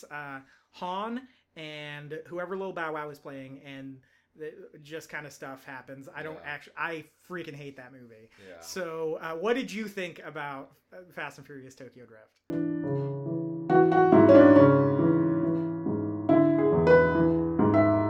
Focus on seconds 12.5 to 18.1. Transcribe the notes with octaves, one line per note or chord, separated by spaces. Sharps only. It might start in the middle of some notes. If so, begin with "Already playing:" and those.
Already playing: E3 D4
C#3
E3
E3 F#4
F#4
G#2 E4
C#4
D4
C#3 C#4
E3
E3
G#2
D3 E4
G#4
E2
B4
E3
G#2
E5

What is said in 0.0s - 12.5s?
uh, Han and whoever Lil Bow Wow is playing, and the, just kind of stuff happens. I don't Yeah. actually, I freaking hate that movie. Yeah. So, uh, what did you think about uh, Fast and Furious Tokyo Drift?